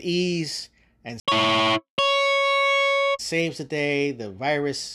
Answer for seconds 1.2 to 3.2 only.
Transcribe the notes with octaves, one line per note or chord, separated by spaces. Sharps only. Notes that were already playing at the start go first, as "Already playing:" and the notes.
E4 C#5
C#5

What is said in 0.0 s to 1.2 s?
ease and